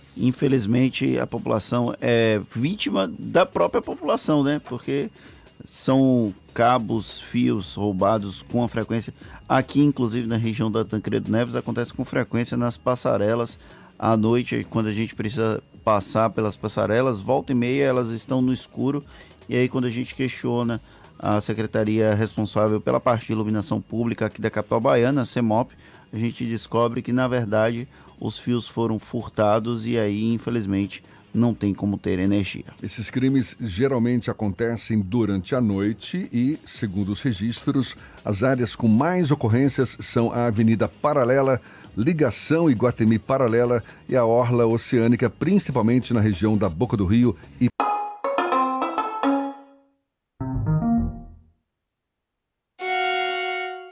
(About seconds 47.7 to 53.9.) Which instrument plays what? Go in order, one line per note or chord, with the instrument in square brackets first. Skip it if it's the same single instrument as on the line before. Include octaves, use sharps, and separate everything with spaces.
[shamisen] G#4
C#5
F4
C4
E4
A4
C#4
[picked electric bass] C3
G#1
D#3
A#3
E1
[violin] F#4 F5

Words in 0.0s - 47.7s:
Infelizmente, a população é vítima da própria população, né? Porque são cabos, fios roubados com a frequência. Aqui, inclusive, na região da Tancredo Neves, acontece com frequência nas passarelas à noite, quando a gente precisa passar pelas passarelas, volta e meia elas estão no escuro. E aí, quando a gente questiona a secretaria responsável pela parte de iluminação pública aqui da capital baiana, a CEMOP, a gente descobre que na verdade os fios foram furtados e aí, infelizmente, não tem como ter energia. Esses crimes geralmente acontecem durante a noite e, segundo os registros, as áreas com mais ocorrências são a Avenida Paralela, Ligação Iguatemi Paralela e a Orla Oceânica, principalmente na região da Boca do Rio e